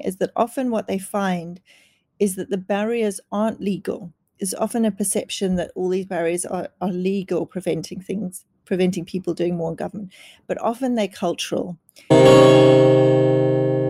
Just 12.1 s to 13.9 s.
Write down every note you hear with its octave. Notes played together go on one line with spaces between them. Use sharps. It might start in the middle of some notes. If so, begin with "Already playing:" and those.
Already playing: C3 D#3
C#4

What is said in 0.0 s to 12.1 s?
is that often what they find is that the barriers aren't legal. There's often a perception that all these barriers are, are legal, preventing things, preventing people doing more in government, but often they're cultural.